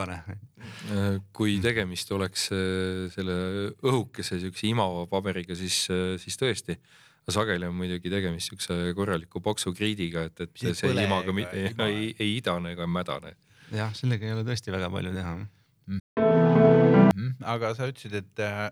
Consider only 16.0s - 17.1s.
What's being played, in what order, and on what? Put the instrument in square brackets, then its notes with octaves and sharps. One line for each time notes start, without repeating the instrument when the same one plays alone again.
[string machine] C3 E3 B3 [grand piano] A3
[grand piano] A3
G3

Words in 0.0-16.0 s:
pane. kui tegemist oleks selle õhukese siukse imava paberiga, siis, siis tõesti. Sageli on muidugi tegemist siukse korraliku paksu kriidiga, et, et see, see imaga ei, ei, ei idane ega mädane. jah, sellega ei ole tõesti väga palju teha mm.